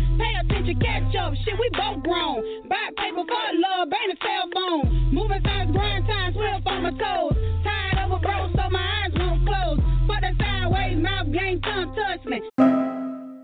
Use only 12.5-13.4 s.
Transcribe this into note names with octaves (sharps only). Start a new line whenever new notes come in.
C4 D#5 E5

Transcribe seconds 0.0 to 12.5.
Pay attention, catch up, shit, we both grown. Buy paper for love, ain't a cell phone. Moving fast, grind time, swift on my toes. Sideways, mouth game, tongue touch me.